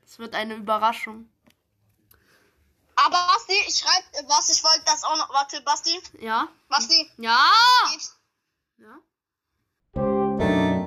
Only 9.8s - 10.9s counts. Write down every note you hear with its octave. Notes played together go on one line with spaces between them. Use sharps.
C#2 G4 C5
F#2 B2 D#3 A3 D4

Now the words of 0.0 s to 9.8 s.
Es wird eine Überraschung. Aber Basti, ich schreib was, ich wollte das auch noch. Warte, Basti, Ja? Basti, Ja! Ja?